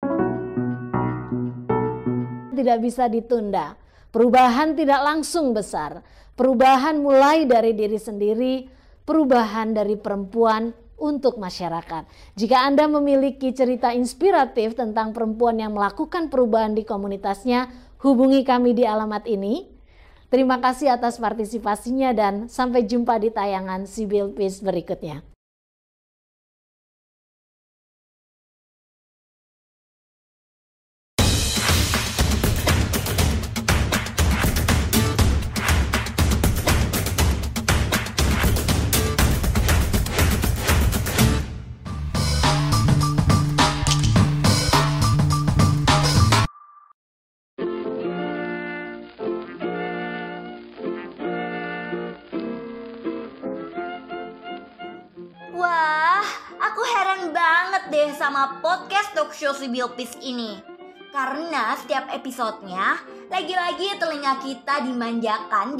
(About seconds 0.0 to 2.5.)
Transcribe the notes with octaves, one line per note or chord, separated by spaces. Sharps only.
C#4
E4
B1 F#4
B2
B1
B2
B1 A4
B2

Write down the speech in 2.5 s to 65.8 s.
tidak bisa ditunda. Perubahan tidak langsung besar. Perubahan mulai dari diri sendiri, perubahan dari perempuan untuk masyarakat. Jika Anda memiliki cerita inspiratif tentang perempuan yang melakukan perubahan di komunitasnya, hubungi kami di alamat ini. Terima kasih atas partisipasinya dan sampai jumpa di tayangan Sibyl Peace berikutnya. Si Biopis ini. Karena setiap episodenya, lagi-lagi telinga kita dimanjakan